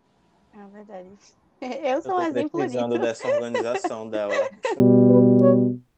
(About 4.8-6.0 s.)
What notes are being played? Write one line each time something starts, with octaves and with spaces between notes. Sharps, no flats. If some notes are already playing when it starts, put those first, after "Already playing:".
Already playing: B2 G3
B4
C#5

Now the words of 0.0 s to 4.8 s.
É verdade. Eu sou um tô exemplo precisando disso. dessa organização dela.